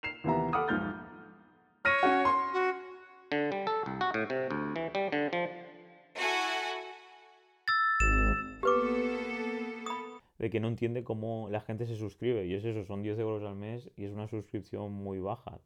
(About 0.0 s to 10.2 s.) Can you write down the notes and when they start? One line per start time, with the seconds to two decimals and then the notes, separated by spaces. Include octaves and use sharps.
0.03 C7 E7 F7
0.24 D#2 C3 E3 B3 E5 A#5
0.53 A4 F#5 B5 D6 D#6 F6
0.68 B1 F2 G#2 F6 G6 A6
1.85 C#5 F6 A#6 D#7
2.03 C#4 F#4
2.25 C6
2.53 F#4
3.32 D3
3.52 G3
3.67 A4
3.86 C2
4.01 F#4
4.14 A2
4.30 C3
4.51 D2
4.76 E3
4.95 G3
5.12 D3
5.33 F3
6.19 E4 F#4 A4 F#5 G#5
7.68 E6 A6
8.00 G#1 E7
8.63 A#3 B3 G4 A4 B4 D6
9.86 B5 D#6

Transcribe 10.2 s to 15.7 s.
de que no entiende cómo la gente se suscribe. Y es eso, son 10 euros al mes y es una suscripción muy baja.